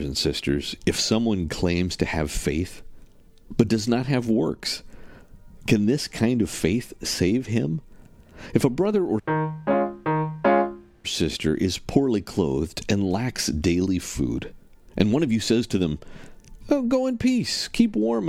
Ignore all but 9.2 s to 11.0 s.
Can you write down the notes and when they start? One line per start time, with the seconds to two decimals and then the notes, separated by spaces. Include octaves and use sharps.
9.27 D#3
9.67 G#3 C#4 F4
10.06 D#3
10.44 G#3 C#4 F4